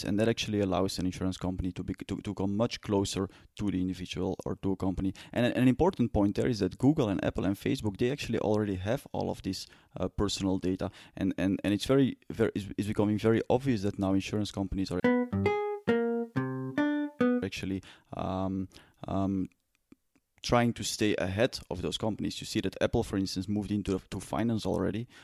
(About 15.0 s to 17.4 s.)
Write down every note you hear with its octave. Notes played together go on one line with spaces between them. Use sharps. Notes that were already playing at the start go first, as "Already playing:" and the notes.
B3
G2
G#4
A#3
C3
D4
B3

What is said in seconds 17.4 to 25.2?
actually um, um, trying to stay ahead of those companies. You see that Apple, for instance, moved into to finance already,